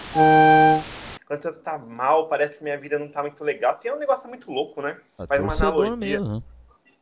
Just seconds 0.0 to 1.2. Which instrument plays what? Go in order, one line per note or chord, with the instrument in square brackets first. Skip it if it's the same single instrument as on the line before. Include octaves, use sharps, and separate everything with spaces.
[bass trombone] D#3 [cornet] G5